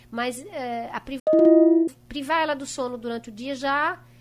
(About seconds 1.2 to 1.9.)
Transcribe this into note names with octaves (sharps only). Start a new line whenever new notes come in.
D#5
E4
F4
E4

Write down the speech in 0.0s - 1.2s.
Mas é, a